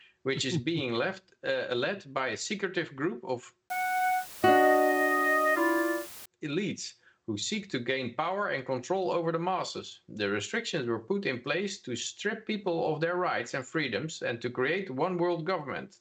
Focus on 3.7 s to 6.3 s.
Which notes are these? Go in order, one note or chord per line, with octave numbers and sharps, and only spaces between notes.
F#5
D4 F#4 D#5
E4 F4 D5